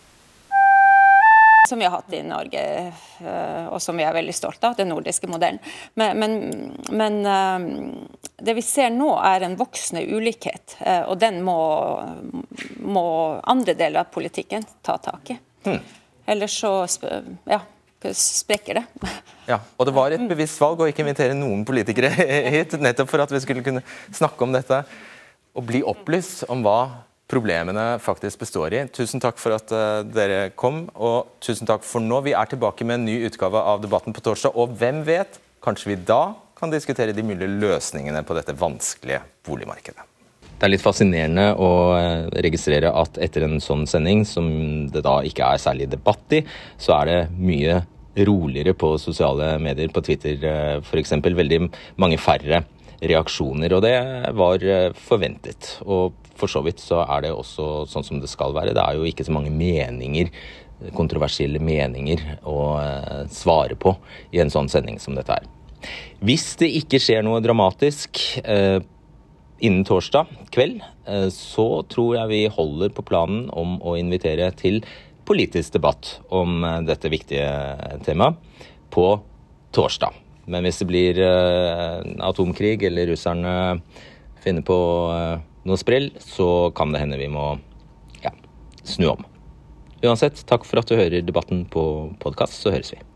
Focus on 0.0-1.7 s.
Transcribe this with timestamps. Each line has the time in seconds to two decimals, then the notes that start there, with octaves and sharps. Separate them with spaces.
0.54 G5
1.21 A5